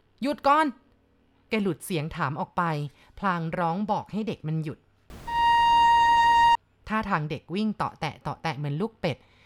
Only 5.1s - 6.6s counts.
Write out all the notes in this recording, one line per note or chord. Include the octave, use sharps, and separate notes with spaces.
A#5